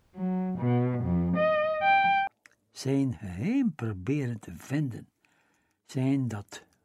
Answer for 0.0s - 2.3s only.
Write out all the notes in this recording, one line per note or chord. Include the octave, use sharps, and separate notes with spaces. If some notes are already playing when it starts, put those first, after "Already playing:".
F#3
B2
F2
D#5
G5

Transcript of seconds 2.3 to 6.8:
Zijn geheim proberen te vinden, zijn dat